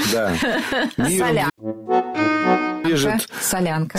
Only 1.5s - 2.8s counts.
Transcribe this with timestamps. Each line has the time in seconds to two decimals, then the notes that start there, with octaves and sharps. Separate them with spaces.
1.60 A2
1.88 F#3 B3 F#4 A4
2.15 A2 D#4
2.43 F#3 B3 F#4 A4